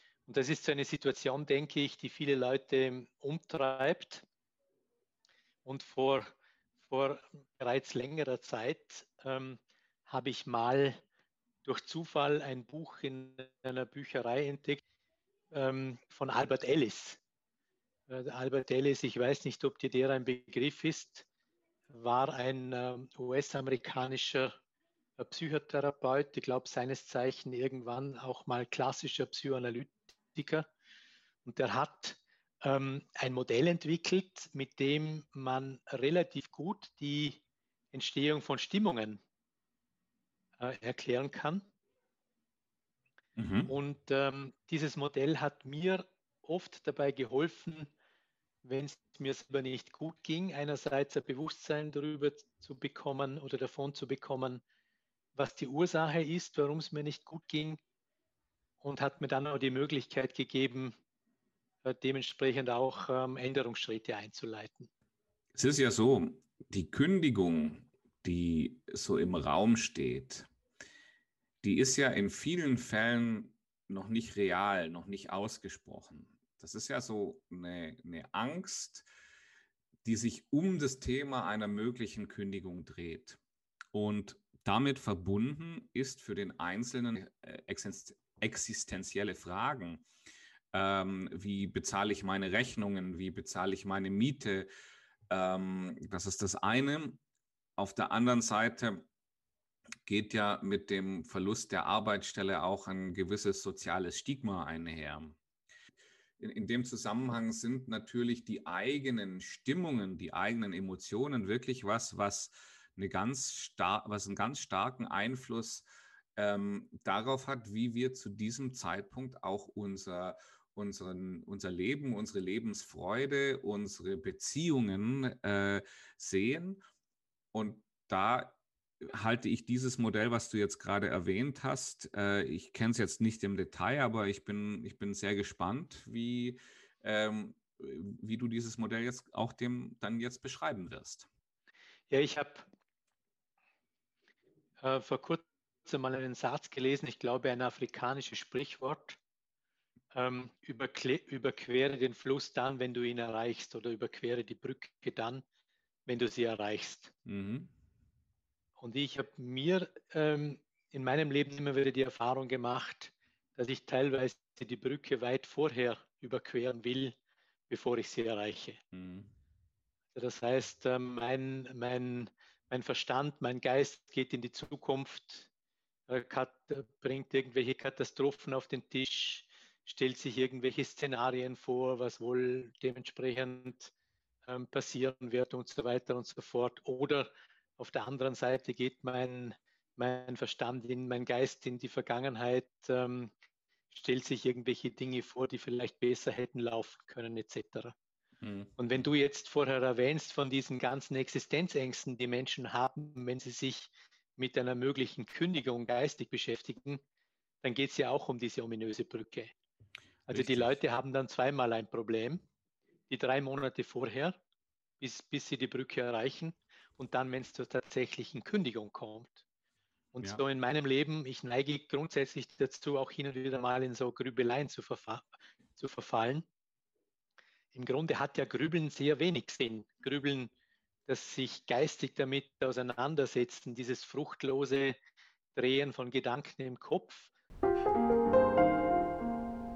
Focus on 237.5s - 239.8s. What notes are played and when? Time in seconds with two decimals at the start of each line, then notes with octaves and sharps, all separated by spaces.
237.63 F4 G4
237.86 G#4
237.95 A#3
238.10 A#4
238.26 G2
238.33 C5
238.57 D#3 F5
238.90 F4
239.20 A#3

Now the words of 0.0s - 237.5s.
Und das ist so eine Situation, denke ich, die viele Leute umtreibt. Und vor, vor bereits längerer Zeit ähm, habe ich mal durch Zufall ein Buch in einer Bücherei entdeckt ähm, von Albert Ellis. Äh, Albert Ellis, ich weiß nicht, ob dir der ein Begriff ist, war ein äh, US-amerikanischer äh, Psychotherapeut, ich glaube seines Zeichen irgendwann auch mal klassischer Psychoanalytiker. Und der hat ähm, ein Modell entwickelt, mit dem man relativ gut die Entstehung von Stimmungen äh, erklären kann. Mhm. Und ähm, dieses Modell hat mir oft dabei geholfen, wenn es mir selber nicht gut ging, einerseits ein Bewusstsein darüber zu bekommen oder davon zu bekommen, was die Ursache ist, warum es mir nicht gut ging und hat mir dann auch die Möglichkeit gegeben, äh, dementsprechend auch ähm, Änderungsschritte einzuleiten. Es ist ja so, die Kündigung die so im Raum steht, die ist ja in vielen Fällen noch nicht real, noch nicht ausgesprochen. Das ist ja so eine, eine Angst, die sich um das Thema einer möglichen Kündigung dreht. Und damit verbunden ist für den Einzelnen äh, existenzielle Fragen. Ähm, wie bezahle ich meine Rechnungen? Wie bezahle ich meine Miete? Ähm, das ist das eine. Auf der anderen Seite geht ja mit dem Verlust der Arbeitsstelle auch ein gewisses soziales Stigma einher. In, in, dem Zusammenhang sind natürlich die eigenen Stimmungen, die eigenen Emotionen wirklich was, was, eine ganz was einen ganz starken Einfluss ähm, darauf hat, wie wir zu diesem Zeitpunkt auch unser, unseren, unser Leben, unsere Lebensfreude, unsere Beziehungen äh, sehen. Und da halte ich dieses Modell, was du jetzt gerade erwähnt hast, äh, ich kenne es jetzt nicht im Detail, aber ich bin, ich bin sehr gespannt, wie, ähm, wie du dieses Modell jetzt auch dem dann jetzt beschreiben wirst. Ja, ich habe äh, vor kurzem mal einen Satz gelesen, ich glaube ein afrikanisches Sprichwort, ähm, überquere den Fluss dann, wenn du ihn erreichst oder überquere die Brücke dann, wenn du sie erreichst. Mhm. Und ich habe mir ähm, in meinem Leben immer wieder die Erfahrung gemacht, dass ich teilweise die Brücke weit vorher überqueren will, bevor ich sie erreiche. Mhm. Also das heißt, äh, mein, mein, mein Verstand, mein Geist geht in die Zukunft, äh, bringt irgendwelche Katastrophen auf den Tisch, stellt sich irgendwelche Szenarien vor, was wohl dementsprechend passieren wird und so weiter und so fort. Oder auf der anderen Seite geht mein, mein Verstand in mein Geist in die Vergangenheit, ähm, stellt sich irgendwelche Dinge vor, die vielleicht besser hätten laufen können, etc. Mhm. Und wenn du jetzt vorher erwähnst von diesen ganzen Existenzängsten, die Menschen haben, wenn sie sich mit einer möglichen Kündigung geistig beschäftigen, dann geht es ja auch um diese ominöse Brücke. Also Richtig. die Leute haben dann zweimal ein Problem. Die drei Monate vorher, bis, bis sie die Brücke erreichen und dann, wenn es zur tatsächlichen Kündigung kommt. Und ja. so in meinem Leben, ich neige grundsätzlich dazu, auch hin und wieder mal in so Grübeleien zu, verfa zu verfallen. Im Grunde hat ja Grübeln sehr wenig Sinn. Grübeln, das sich geistig damit auseinandersetzen, dieses fruchtlose Drehen von Gedanken im Kopf,